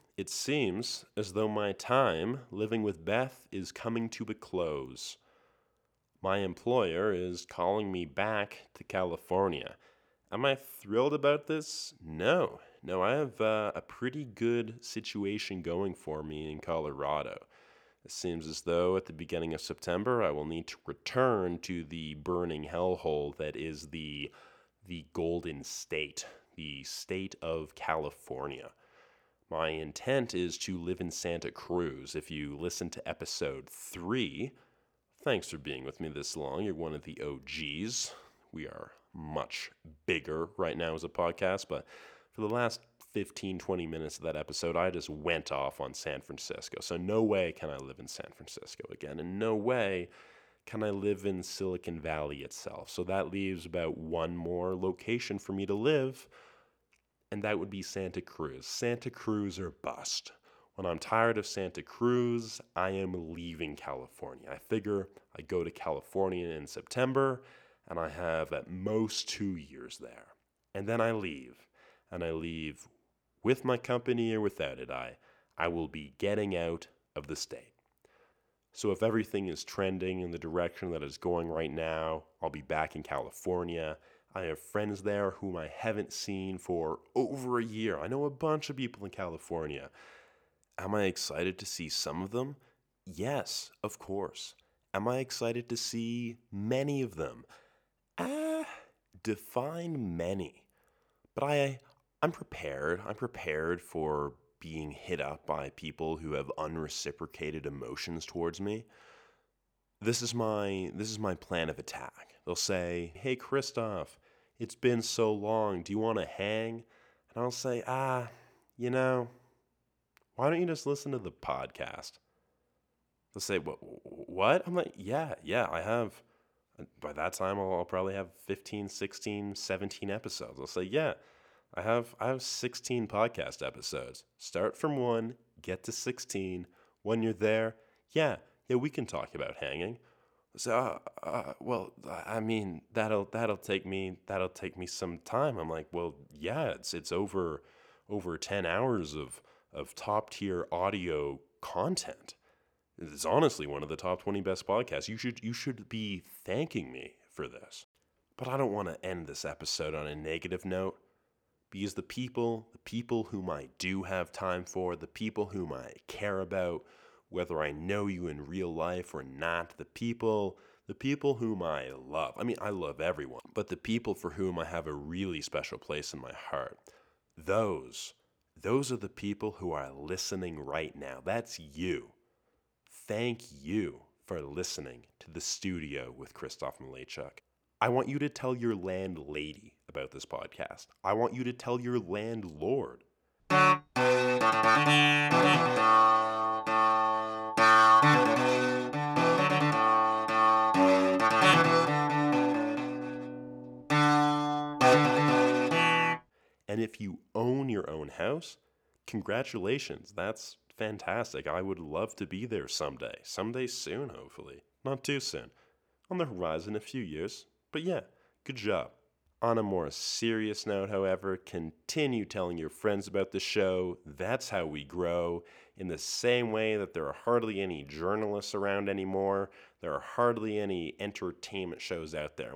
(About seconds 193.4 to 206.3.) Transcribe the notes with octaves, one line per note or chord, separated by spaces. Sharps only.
D3 F#3
B2
A2
A2
A2
D3
D3
B2 E3
D3 F#3
B2 E3
B2
A2
A2
A2
D3
B2
A2
B2
D3
B2 E3
D3 F#3
D3 F#3
D3
A2
A2
F#2
A2
A2
D3 F#3
B2 E3
B2 E3
D3
D3
B2
A2
B2
D3
B2
D3
B2
D3
B2
B2 E3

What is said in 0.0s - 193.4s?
it seems as though my time living with Beth is coming to a close. My employer is calling me back to California. Am I thrilled about this? No. No, I have uh, a pretty good situation going for me in Colorado. It seems as though at the beginning of September I will need to return to the burning hellhole that is the the Golden State, the state of California. My intent is to live in Santa Cruz. If you listen to episode 3, thanks for being with me this long. You're one of the OGs. We are much bigger right now as a podcast, but for the last 15, 20 minutes of that episode, I just went off on San Francisco. So, no way can I live in San Francisco again. And no way can I live in Silicon Valley itself. So, that leaves about one more location for me to live, and that would be Santa Cruz. Santa Cruz or bust. When I'm tired of Santa Cruz, I am leaving California. I figure I go to California in September, and I have at most two years there. And then I leave and I leave with my company or without it, I, I will be getting out of the state. So if everything is trending in the direction that it's going right now, I'll be back in California. I have friends there whom I haven't seen for over a year. I know a bunch of people in California. Am I excited to see some of them? Yes, of course. Am I excited to see many of them? Ah, define many. But I I'm prepared. I'm prepared for being hit up by people who have unreciprocated emotions towards me. This is my this is my plan of attack. They'll say, "Hey Kristoff, it's been so long. Do you want to hang?" And I'll say, "Ah, you know, why don't you just listen to the podcast?" They'll say, "What? What?" I'm like, "Yeah, yeah, I have." By that time, I'll, I'll probably have 15, 16, 17 episodes. I'll say, "Yeah." I have I have 16 podcast episodes. Start from 1, get to 16. When you're there, yeah, yeah, we can talk about hanging. So, uh, uh, well, I mean, that'll that'll take me that'll take me some time. I'm like, well, yeah, it's it's over over 10 hours of of top tier audio content. It's honestly one of the top 20 best podcasts. You should you should be thanking me for this. But I don't want to end this episode on a negative note because the people, the people whom I do have time for, the people whom I care about, whether I know you in real life or not, the people, the people whom I love. I mean, I love everyone, but the people for whom I have a really special place in my heart, those, those are the people who are listening right now. That's you. Thank you for listening to the studio with Kristoff Malejczuk. I want you to tell your landlady about this podcast. I want you to tell your landlord.